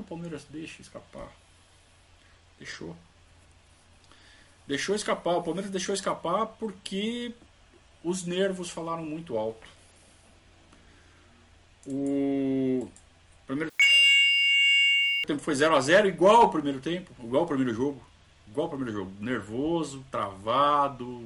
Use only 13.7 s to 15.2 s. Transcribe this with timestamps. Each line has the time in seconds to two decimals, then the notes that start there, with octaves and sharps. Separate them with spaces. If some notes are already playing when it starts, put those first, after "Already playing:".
13.80 C#7 F7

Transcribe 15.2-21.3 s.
tempo foi 0 a 0 igual o primeiro tempo, igual o primeiro jogo. Igual o primeiro jogo. Nervoso, travado,